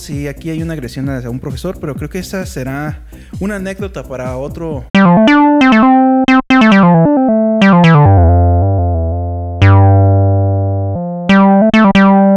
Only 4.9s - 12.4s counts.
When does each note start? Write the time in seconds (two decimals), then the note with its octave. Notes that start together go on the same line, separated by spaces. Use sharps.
4.95 G3
5.05 F3
5.17 A3
5.27 D4
5.61 C4
5.72 A3
5.83 C4
6.28 C4
6.50 C4
6.61 A3
6.72 G3
6.83 F3
6.94 E3
7.05 D4
7.17 C4
7.28 A3
7.62 G3
7.73 F3
7.84 E3
7.95 D3
8.06 G2
8.18 F2
8.23 E2
8.28 F2
8.62 G2
8.78 F2
8.94 E2
9.12 F2
9.62 G2
10.95 F3
11.29 G3
11.62 A3
11.74 A3
11.84 G3
11.95 G3